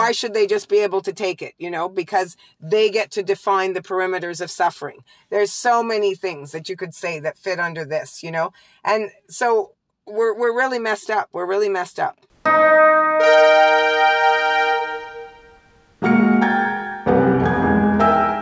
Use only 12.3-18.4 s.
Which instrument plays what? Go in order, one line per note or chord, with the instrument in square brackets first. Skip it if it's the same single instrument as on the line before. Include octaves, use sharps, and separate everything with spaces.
[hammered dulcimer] D#4
[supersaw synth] A#4 G5
[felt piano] G#3 A#3 F#4 F6 C#7
G5 A#5 G#6 A6
C2 F#2 B3 G4 F#5
F1 G#5 G#6
E2 G#3
A#4 E5 G5 G#5 E6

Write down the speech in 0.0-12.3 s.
why should they just be able to take it? You know, because they get to define the perimeters of suffering. There's so many things that you could say that fit under this. You know, and so we're we're really messed up. We're really messed up.